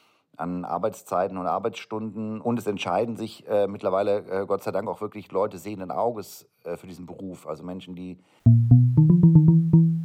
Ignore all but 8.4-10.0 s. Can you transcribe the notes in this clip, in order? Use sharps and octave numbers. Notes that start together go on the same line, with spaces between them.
A#2
B2
D#3
F3
E3
D#3
E3
E3